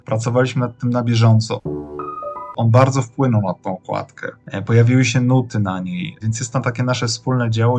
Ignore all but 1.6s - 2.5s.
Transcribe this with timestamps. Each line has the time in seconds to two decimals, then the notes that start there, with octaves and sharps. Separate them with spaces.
1.65 D2
1.99 D#6
2.22 D5
2.36 B5